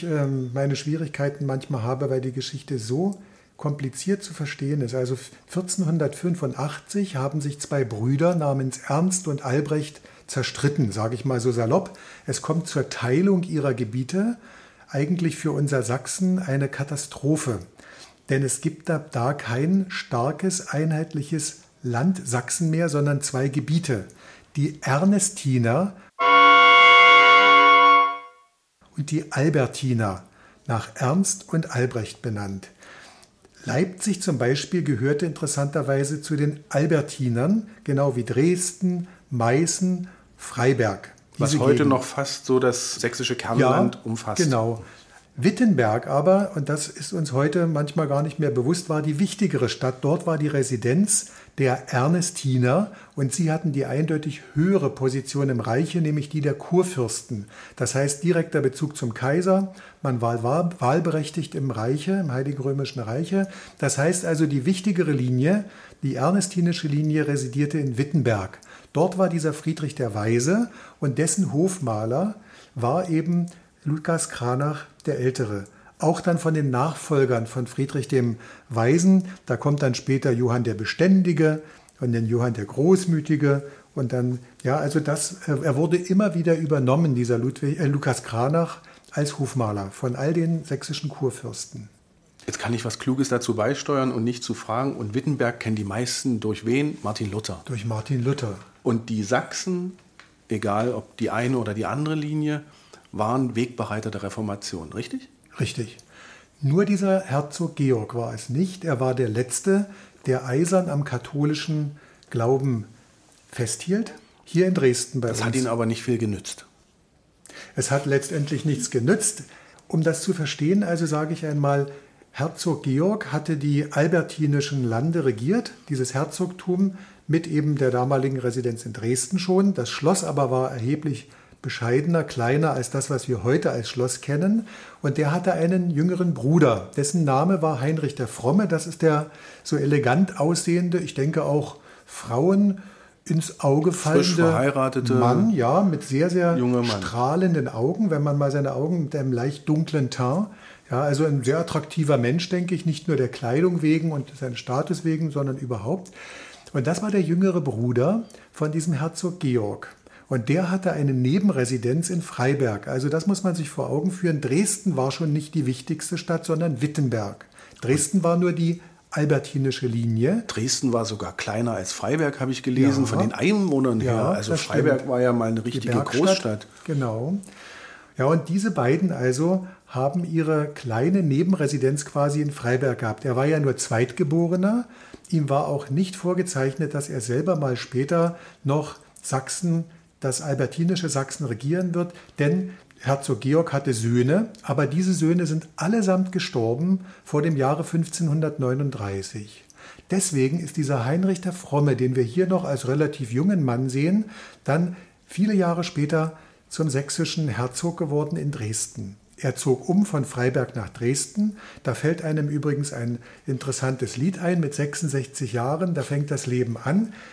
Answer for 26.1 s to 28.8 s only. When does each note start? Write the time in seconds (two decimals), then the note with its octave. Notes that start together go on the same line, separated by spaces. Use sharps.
26.21 B4 F5 C#6